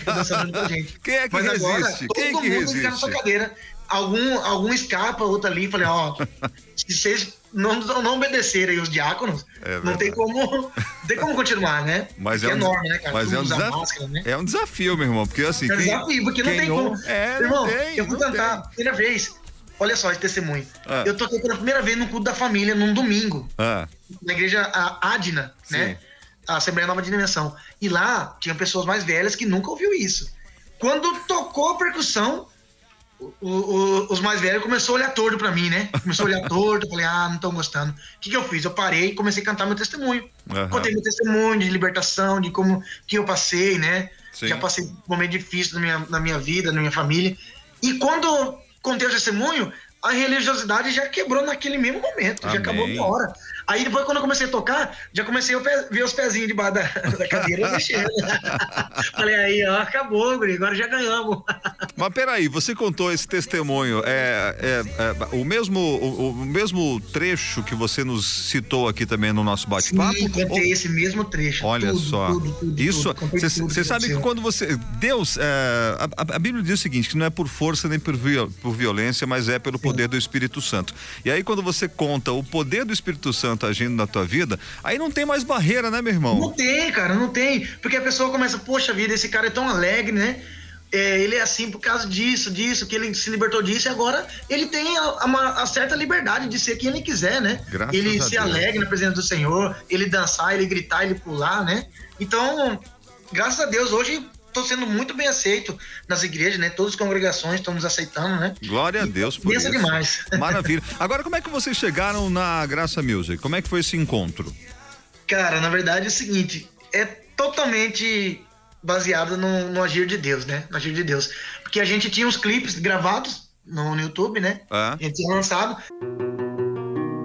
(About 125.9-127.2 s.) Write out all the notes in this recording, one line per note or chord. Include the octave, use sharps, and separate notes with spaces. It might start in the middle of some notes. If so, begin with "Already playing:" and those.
Already playing: F4
B2
B2
B2
B2
A#3
D#3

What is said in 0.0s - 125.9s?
Fica dançando com a gente. Quem é que Mas agora, resiste? todo Quem é que mundo fica na sua resiste? cadeira. Algum, algum escapa, outro ali, falei, ó, se vocês não, não obedecerem os diáconos, É não tem como, tem como continuar, né? Mas Porque é um, norma, né, cara? mas é um, máscara, né? é um desafio, meu irmão, porque assim. É um quem- desafio, porque não tem como. É, Irmão, tem, eu fui cantar tem. primeira vez. Olha só esse testemunho. Ah. Eu toquei pela primeira vez no culto da família num domingo, Ah, na igreja Adna, né? A Assembleia Nova Dimensão. E lá tinha pessoas mais velhas que nunca ouviu isso. Quando tocou a percussão, o- o- os mais velhos começou a olhar torto pra mim, né? Começou a olhar torto, eu falei, ah, não estão gostando. O que, que eu fiz? Eu parei e comecei a cantar meu testemunho. Aham. Contei meu testemunho de libertação, de como que eu passei, né? Sim. Já passei um momento difícil na minha, na minha vida, na minha família. E quando contei o testemunho, a religiosidade já quebrou naquele mesmo momento, já Amém. acabou na hora. Aí depois, quando eu comecei a tocar, já comecei a ver os pezinhos debaixo da, da cadeira mexendo. Falei, aí, ó, acabou, guri, agora já ganhamos. Mas peraí, você contou esse testemunho, é, é- é o, mesmo, o, o mesmo trecho que você nos citou aqui também no nosso bate-papo? Sim, contei Ou- esse mesmo trecho. Olha tudo, só, tudo, tudo, isso, você sabe que quando você, Deus, é, a, a- a Bíblia diz o seguinte, que não é por força nem por, viol- por violência, mas é pelo poder do Espírito Santo. E aí quando você conta o poder do Espírito Santo agindo na tua vida, aí não tem mais barreira, né, meu Não irmão? tem, cara, não tem. Porque a pessoa começa, poxa vida, esse cara é tão alegre, né? é, ele é assim por causa disso, disso, que ele se libertou disso e agora ele tem a, a, a certa liberdade de ser quem ele quiser, né? Graças ele se Deus. alegra na presença do Senhor, ele dançar, ele gritar, ele pular, né? Então, graças a Deus, hoje estou sendo muito bem aceito nas igrejas, né? Todas as congregações estão nos aceitando, né? Glória a Deus por isso. demais. Maravilha. Agora, como é que vocês chegaram na Graça Music? Como é que foi esse encontro? Cara, na verdade é o seguinte, é totalmente baseado no, no agir de Deus, né? No agir de Deus. Porque a gente tinha uns clipes gravados no, no YouTube, né? Ah. A gente tinha lançado,